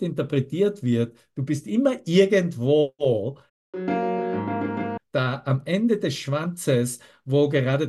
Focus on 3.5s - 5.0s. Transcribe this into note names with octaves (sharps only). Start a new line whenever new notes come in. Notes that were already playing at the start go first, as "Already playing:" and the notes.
F#3
A#3
F#3
F#3
G#2
A#3
A#3
A#3